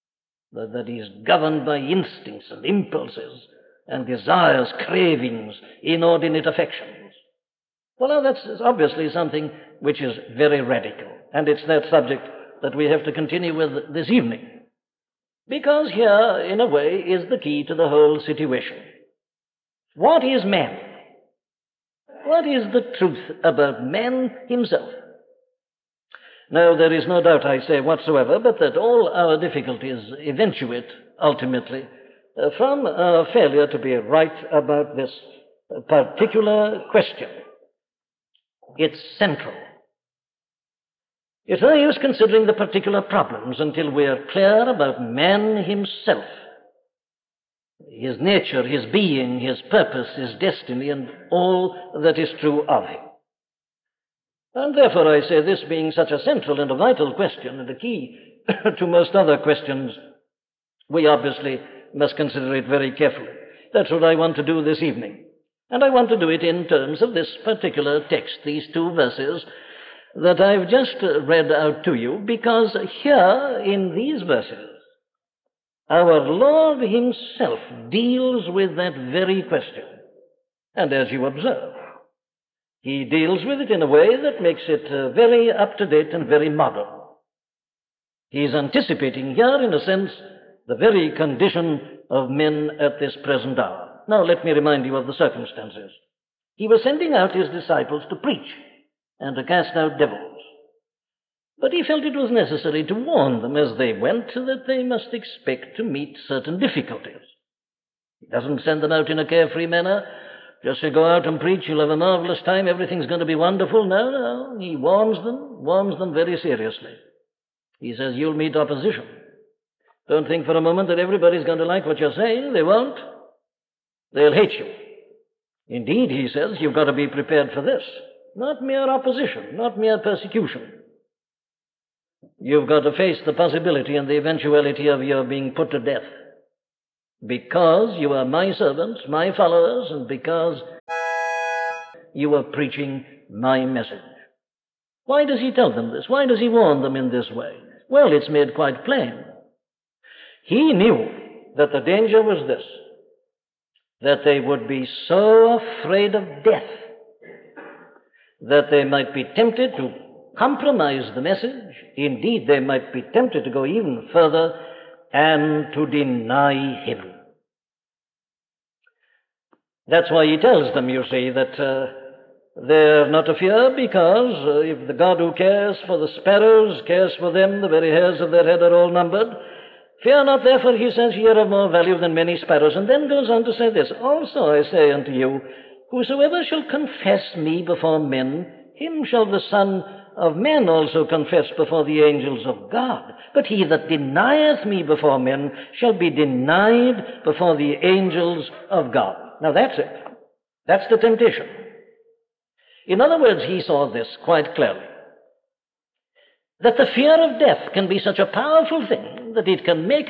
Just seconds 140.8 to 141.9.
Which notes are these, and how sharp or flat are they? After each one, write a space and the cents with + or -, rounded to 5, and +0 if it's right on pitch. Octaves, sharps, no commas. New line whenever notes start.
B4 +0 E5 +0 G#5 +0